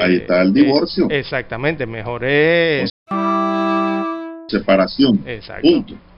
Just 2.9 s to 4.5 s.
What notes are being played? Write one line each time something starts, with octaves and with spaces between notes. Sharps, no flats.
G3 E4 D6